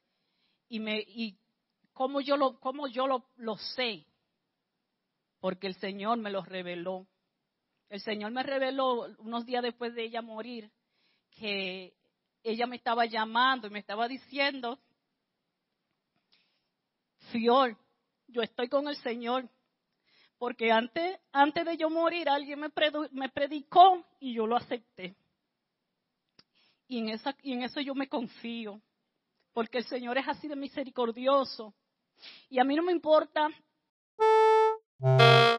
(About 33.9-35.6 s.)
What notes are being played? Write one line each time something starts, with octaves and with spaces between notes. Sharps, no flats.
A4
C3
A#3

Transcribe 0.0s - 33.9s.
Y, me, y cómo yo, lo, cómo yo lo, lo sé, porque el Señor me lo reveló. El Señor me reveló unos días después de ella morir que ella me estaba llamando y me estaba diciendo, Fior, yo estoy con el Señor. Porque antes, antes de yo morir, alguien me, predicó y yo lo acepté. Y en, esa, y en eso yo me confío. Porque el Señor es así de misericordioso. Y a mí no me importa,